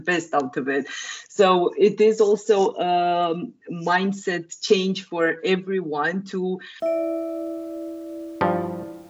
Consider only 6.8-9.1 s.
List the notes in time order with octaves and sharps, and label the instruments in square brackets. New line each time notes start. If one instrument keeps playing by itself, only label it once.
[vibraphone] E4 D5 [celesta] E5
[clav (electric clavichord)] G2 F3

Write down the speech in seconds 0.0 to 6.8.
best out of it. So it is also a um, mindset change for everyone to